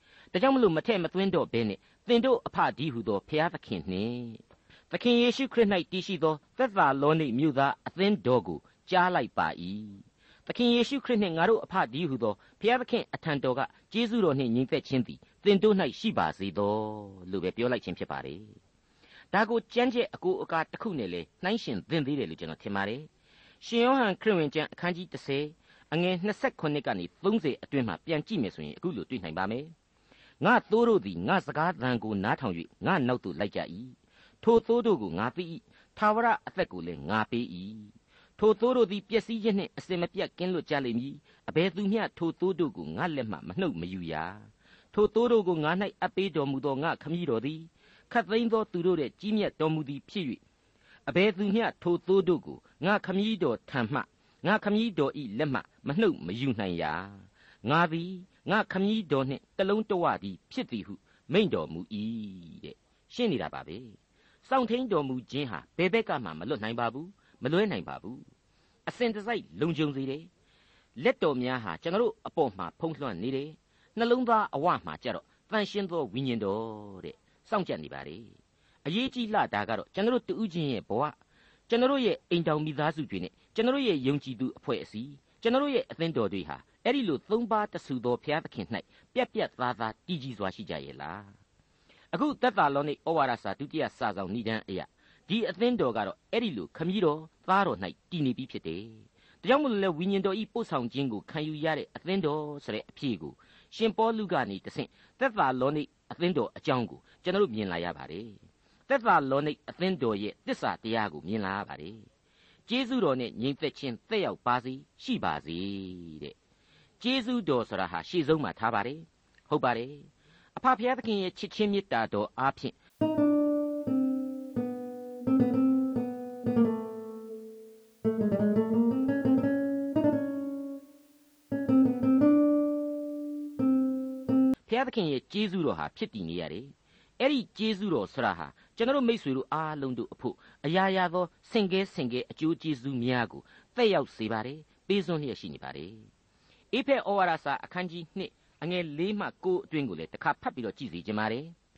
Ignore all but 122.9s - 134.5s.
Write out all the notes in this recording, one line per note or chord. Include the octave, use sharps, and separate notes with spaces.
D#4
D4
C4
B3
C4
B3
C4
B3
B3
A#3
A3
A3
G#3
G3
G#3
A3
A#3
C4
C#4
C4
C4
C#4
D#4
D4
C#4
C#4
C4
B3
C4
D4
C4
C4